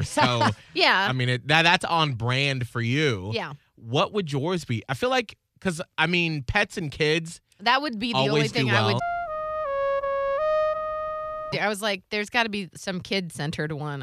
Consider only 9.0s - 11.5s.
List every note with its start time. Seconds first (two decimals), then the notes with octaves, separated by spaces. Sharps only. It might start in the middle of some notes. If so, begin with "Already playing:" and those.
Already playing: F5
9.27 D#5
9.65 C#5
10.02 C#5
10.38 D#5
10.75 D#5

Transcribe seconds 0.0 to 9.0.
So Yeah. I mean it, that that's on brand for you. yeah. what would yours be? I feel like because I mean, pets and kids. That would be the only do thing I would well.